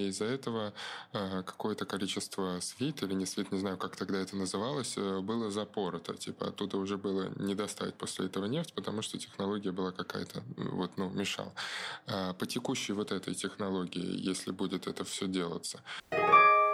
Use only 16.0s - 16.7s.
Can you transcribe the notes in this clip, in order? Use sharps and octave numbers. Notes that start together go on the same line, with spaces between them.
D#5
G#4
G#5
C#5
D6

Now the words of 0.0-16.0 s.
и из-за этого э, какое-то количество свит или не свит, не знаю, как тогда это называлось, э, было запорото. Типа оттуда уже было не достать после этого нефть, потому что технология была какая-то, вот, ну, мешала. Э, по текущей вот этой технологии, если если будет это все делаться.